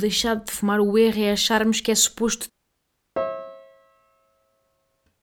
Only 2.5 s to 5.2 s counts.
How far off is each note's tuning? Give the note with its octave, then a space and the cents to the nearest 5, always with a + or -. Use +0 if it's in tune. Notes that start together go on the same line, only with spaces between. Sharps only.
C#5 -45 E5 -25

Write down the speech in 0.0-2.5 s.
deixar de fumar o erro é acharmos que é suposto